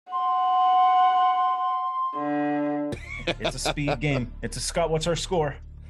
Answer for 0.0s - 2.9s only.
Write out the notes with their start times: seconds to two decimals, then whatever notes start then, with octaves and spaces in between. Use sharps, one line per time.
0.12 F#5 C6
2.16 D3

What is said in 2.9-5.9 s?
It's a speed game. It's a Scott. What's our score?